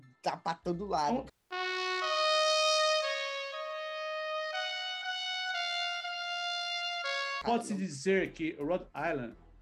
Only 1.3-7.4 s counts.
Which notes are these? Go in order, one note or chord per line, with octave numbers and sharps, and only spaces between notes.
F#4
D#5
C#5
D#5
F#5
F#5
F5
F5
C#5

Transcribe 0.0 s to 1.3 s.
tá pra todo lado.